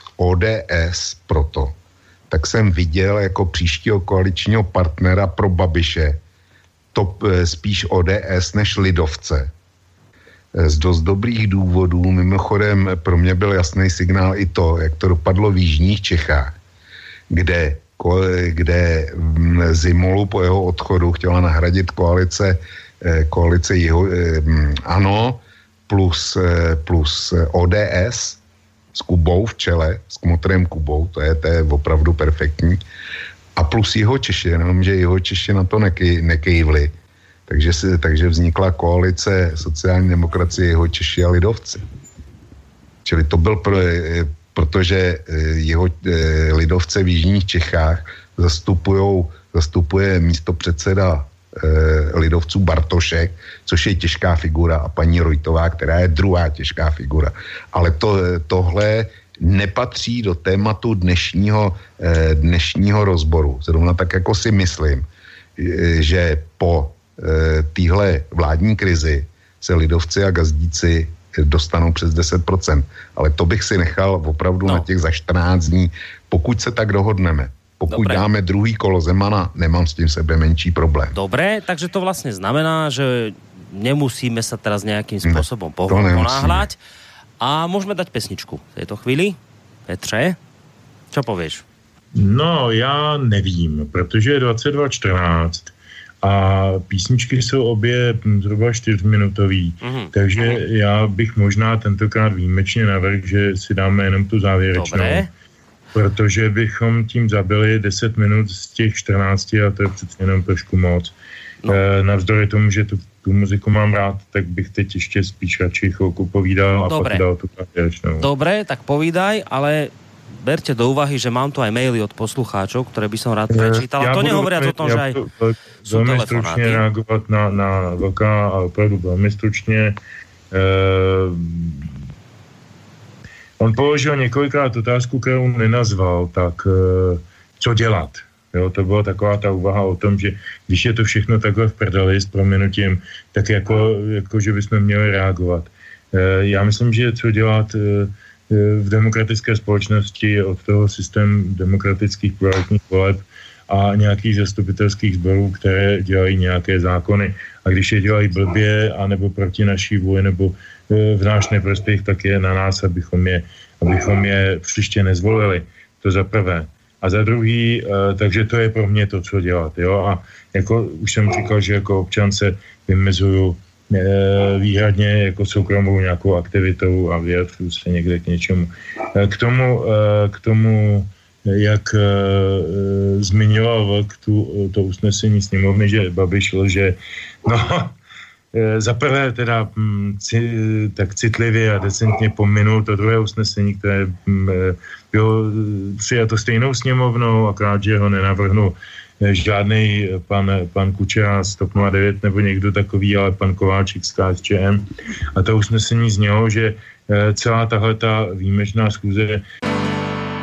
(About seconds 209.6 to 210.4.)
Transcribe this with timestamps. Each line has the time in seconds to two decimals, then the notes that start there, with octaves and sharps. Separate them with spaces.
209.62 G1 G2 D3 A3 B3
209.85 A3